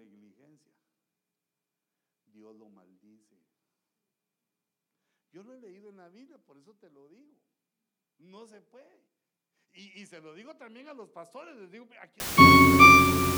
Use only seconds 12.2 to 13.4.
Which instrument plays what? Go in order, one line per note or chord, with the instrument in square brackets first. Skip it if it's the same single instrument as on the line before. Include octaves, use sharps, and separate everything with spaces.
[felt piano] F1 F2 C#3 F#3 [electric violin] C#6
[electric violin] D6